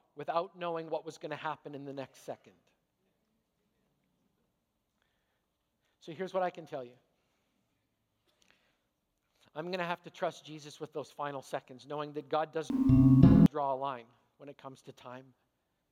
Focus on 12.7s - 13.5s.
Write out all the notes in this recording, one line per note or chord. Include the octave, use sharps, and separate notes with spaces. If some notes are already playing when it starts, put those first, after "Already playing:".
Already playing: A#3 C4 C#4
C3 C#4
E3 G#3